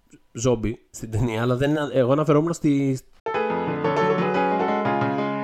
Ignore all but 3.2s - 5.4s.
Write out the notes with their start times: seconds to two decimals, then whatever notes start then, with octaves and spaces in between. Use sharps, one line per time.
3.26 A4
3.34 A3 G#4 B4
3.50 F2
3.67 D3
3.84 D3 A4 C#5
3.96 A4 C#5
4.01 F#3
4.10 A4 C#5
4.18 F#3 G#4 B4
4.34 C#4 G#4 B4
4.51 G#3
4.59 F#4 A4
4.68 G#3
4.85 C#3 F4 G#4
5.01 C#3
5.18 G#3